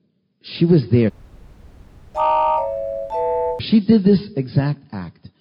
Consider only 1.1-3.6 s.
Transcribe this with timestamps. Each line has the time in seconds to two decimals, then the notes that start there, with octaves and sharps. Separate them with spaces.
2.15 D#5 G5 A5 A#5 D6 D#6
2.56 C#5 E5
3.10 B4 E5 A5